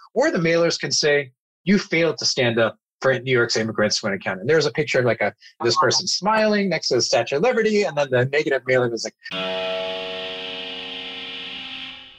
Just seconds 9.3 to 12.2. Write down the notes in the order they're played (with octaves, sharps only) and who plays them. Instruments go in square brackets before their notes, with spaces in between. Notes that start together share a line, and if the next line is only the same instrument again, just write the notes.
[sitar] F#2 [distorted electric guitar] C4 C#4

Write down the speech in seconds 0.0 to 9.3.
Or the mailers can say, you failed to stand up for New York's immigrants when it counted. And There's a picture of like a this uh-huh. person smiling next to the Statue of Liberty, and then the negative mailing was like